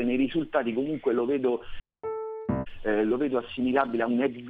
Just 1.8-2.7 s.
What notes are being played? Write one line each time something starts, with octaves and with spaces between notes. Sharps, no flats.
A4
C2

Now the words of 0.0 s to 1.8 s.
nei risultati comunque lo vedo,